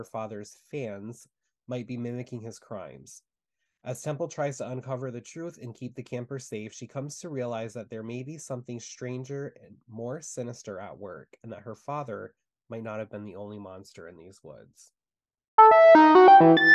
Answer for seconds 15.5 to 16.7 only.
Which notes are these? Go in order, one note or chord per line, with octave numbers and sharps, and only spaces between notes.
A4
E5
D#4
F#4
G5
E3
A6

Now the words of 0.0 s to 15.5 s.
father's fans might be mimicking his crimes. As Temple tries to uncover the truth and keep the camper safe, she comes to realize that there may be something stranger and more sinister at work, and that her father might not have been the only monster in these woods.